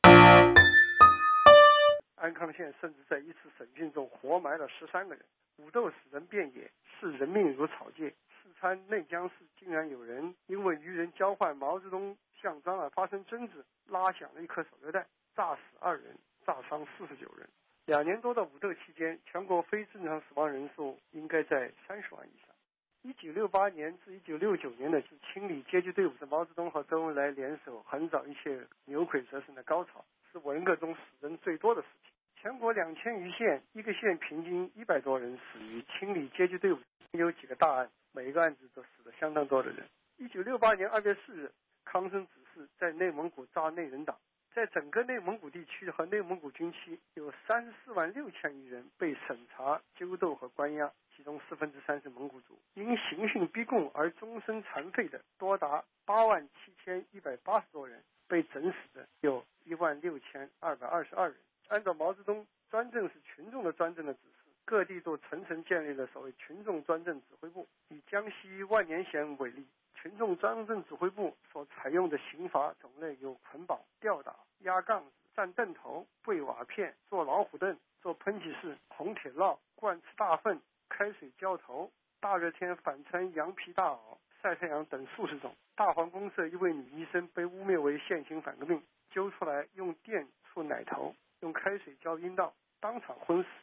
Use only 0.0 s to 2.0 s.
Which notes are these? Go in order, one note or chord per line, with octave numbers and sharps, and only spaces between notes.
A#1
A6
D#6
D5